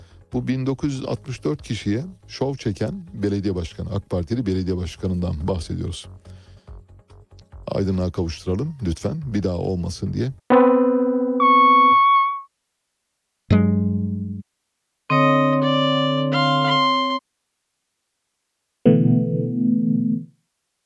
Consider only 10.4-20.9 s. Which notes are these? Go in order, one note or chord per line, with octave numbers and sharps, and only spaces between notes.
B3 C4 B4
C#6
G2 F#3 G#3
D3 C4 C#5 D#5
D5
F5 C6
C6
B2 D3 E3 A3 B3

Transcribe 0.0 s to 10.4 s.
bu 1964 kişiye şov çeken belediye başkanı AK Partili belediye başkanından bahsediyoruz. Aydınlığa kavuşturalım lütfen bir daha olmasın diye.